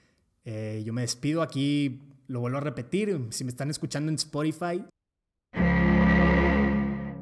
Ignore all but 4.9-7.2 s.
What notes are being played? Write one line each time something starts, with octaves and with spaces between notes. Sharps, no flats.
C#2 F3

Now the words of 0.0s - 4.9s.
Eh, yo me despido aquí, lo vuelvo a repetir, si me están escuchando en Spotify,